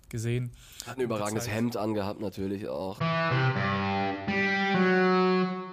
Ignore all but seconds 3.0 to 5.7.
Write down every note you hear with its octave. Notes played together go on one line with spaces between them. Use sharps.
E3
C3
G2
G3
F#3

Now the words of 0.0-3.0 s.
gesehen. Hat ein überragendes Hemd angehabt natürlich auch.